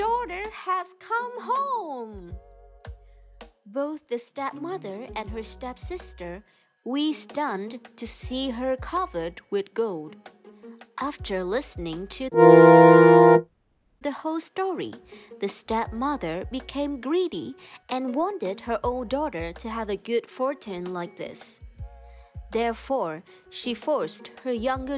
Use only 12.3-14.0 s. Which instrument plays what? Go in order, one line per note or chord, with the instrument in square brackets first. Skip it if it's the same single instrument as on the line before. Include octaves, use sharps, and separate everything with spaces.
[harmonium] E3 F4 A#4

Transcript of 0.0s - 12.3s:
daughter has come home. Both the stepmother and her stepsister were stunned to see her covered with gold. After listening to